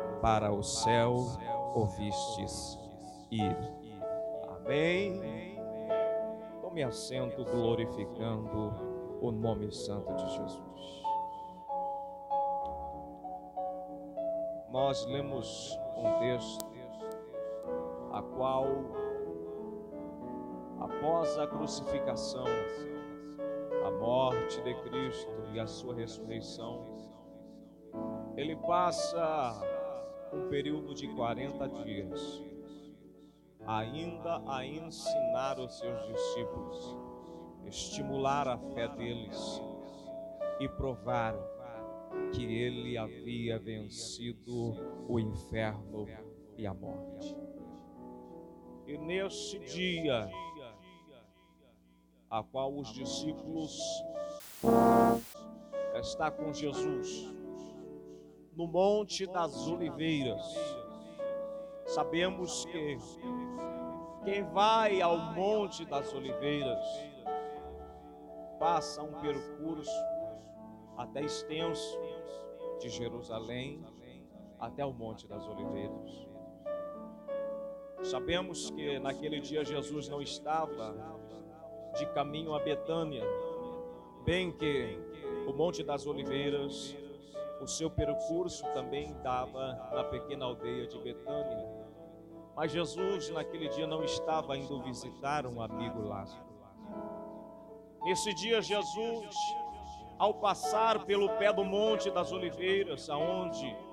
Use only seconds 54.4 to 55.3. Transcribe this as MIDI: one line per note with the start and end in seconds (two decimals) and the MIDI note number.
54.63 55.13 36
54.63 55.13 46
54.63 55.13 58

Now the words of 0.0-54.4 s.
para o céu ouvistes ir. Amém. Tome assento glorificando o nome santo de Jesus. Nós lemos um texto a qual após a crucificação, a morte de Cristo e a sua ressurreição, ele passa um período de 40 dias ainda a ensinar os seus discípulos, estimular a fé deles e provar que ele havia vencido o inferno e a morte. E nesse dia, a qual os discípulos